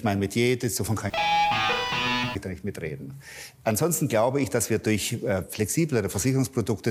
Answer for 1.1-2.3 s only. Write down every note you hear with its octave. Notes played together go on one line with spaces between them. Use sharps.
E5 G#5
A2
B4 B5
B2 B3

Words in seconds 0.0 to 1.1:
mein Metier, davon kann